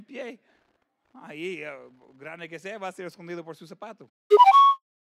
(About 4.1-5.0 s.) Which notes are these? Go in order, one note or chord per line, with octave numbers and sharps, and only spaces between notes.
G#4
B5
G5
C#6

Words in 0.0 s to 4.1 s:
pie? Ahí, eh, grande que sea, va a ser escondido por su zapato.